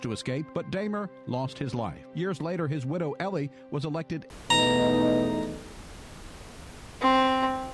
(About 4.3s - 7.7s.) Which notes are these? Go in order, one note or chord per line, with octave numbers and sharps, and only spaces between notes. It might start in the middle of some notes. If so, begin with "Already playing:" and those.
E2 B2 A3 D#4 A#5
C4